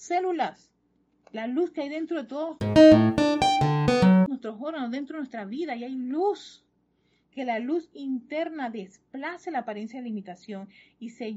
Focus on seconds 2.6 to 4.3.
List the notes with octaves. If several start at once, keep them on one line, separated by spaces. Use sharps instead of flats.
G#2
D#4
A2
D4
G5
D3
B3
F#3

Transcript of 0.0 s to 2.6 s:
células, la luz que hay dentro de todos